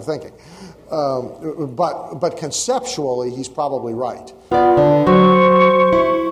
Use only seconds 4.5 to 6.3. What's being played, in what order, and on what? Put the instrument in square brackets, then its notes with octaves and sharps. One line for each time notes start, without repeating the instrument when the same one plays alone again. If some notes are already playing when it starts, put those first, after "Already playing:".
[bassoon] B3 [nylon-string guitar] F4 D5
[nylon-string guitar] D3 [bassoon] D4
[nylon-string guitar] F#3 F#4 [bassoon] C5 [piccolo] C#6
[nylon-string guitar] E4